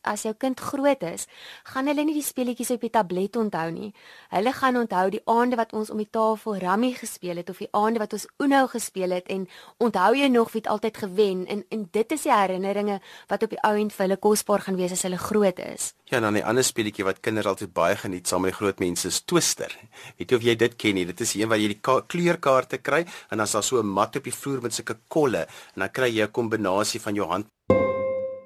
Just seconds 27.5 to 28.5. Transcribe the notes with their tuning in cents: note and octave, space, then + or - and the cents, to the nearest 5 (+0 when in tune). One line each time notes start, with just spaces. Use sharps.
C5 +15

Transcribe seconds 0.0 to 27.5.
as jou kind groot is, gaan hulle nie die speletjies op die tablet onthou nie. Hulle gaan onthou die aande wat ons om die tafel Rummy gespeel het of die aande wat ons Uno gespeel het en onthou jy nog wie het gewen en en dit is die herinneringe wat op die ou end vir hulle kosbaar gaan wees as hulle groot is. Ja, dan 'n ander speletjie wat kinders altyd baie geniet saam met die groot mense is Twister. Weet jy of jy dit ken nie? Dit is een waar jy die kleurkaarte kry en dan is daar so 'n mat op die vloer met sulke kolle en dan kry jy 'n kombinasie van jou hand